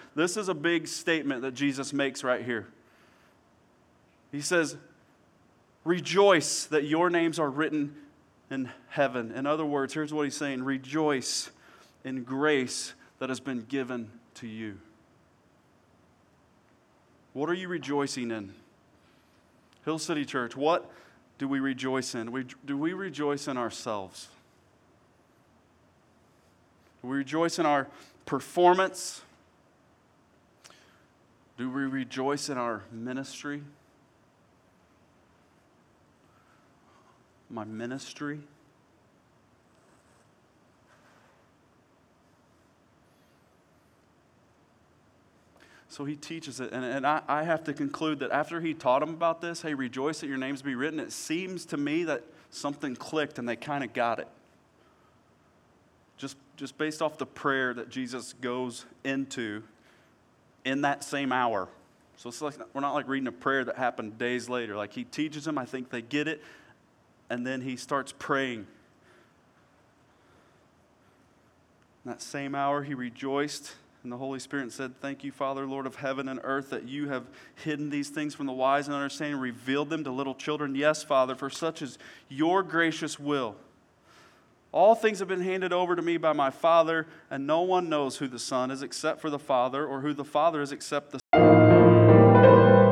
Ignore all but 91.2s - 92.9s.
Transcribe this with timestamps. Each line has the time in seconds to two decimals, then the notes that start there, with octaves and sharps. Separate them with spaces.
91.33 A2 F3 A#3 D#4 F5
91.70 A2 F3 A#3 D#4
92.06 E3 G3 A#3
92.35 B4
92.43 E3 G3 A#3 C5